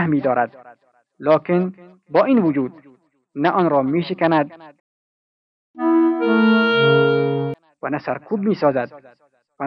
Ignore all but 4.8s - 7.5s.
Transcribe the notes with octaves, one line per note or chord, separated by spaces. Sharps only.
B3 E4
A3 A#4
C#3